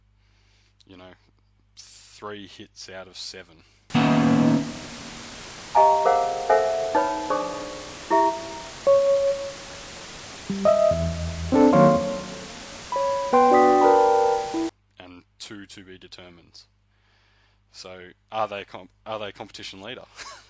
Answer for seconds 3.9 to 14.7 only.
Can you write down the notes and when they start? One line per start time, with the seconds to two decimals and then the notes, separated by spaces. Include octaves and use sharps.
3.95 D#3 A#3 B3 C#4 F#5
5.75 G4 D#5 F5 G#5 A#5
6.05 G#4 A#4 C5 F5 F#5
6.49 A4 A#4 C5 E5 F#5 G#5
6.95 D#4 B4 C#5 B5
7.30 D4 G#4 C5 D5 C#6 D#6
8.10 E4 G4 E5
8.87 C#5
10.50 G3
10.65 D#5 E5
10.91 E2
11.52 C4 D4 A4
11.73 D#3 F#3 A#3 C#5 F5 C6
12.92 C#5 B5
13.33 B3 B4 G5 C6
13.50 D4 F#4 D5 G5 D#6 B6
13.81 A#4 B4 D5 G5 A5 B5
14.54 E4